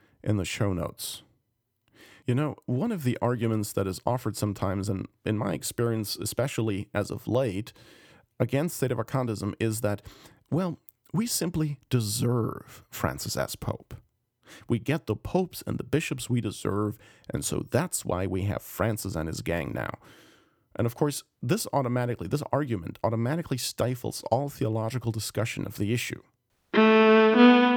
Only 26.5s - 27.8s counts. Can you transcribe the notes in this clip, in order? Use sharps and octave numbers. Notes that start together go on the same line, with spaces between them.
A3
B3